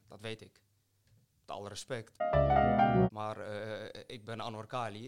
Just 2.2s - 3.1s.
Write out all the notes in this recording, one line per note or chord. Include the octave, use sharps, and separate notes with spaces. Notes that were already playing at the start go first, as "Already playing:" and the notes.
Already playing: D#5 F5
C#2 D5 E5
F#5
D#5 F5
B2
F5 G5
F#3